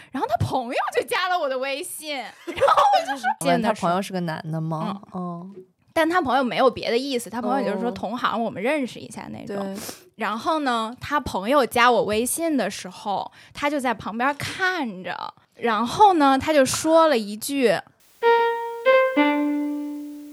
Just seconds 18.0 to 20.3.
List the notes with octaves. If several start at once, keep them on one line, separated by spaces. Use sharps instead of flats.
A#4
C5
D4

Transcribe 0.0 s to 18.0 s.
然后他朋友就加了我的微信， 然后我就是见他朋友是个男的吗？哦，但他朋友没有别的意思，他朋友就是说哦同行，我们认识一下那种。对，然后呢，他朋友加我微信的时候，他就在旁边看着，然后呢，他就说了一句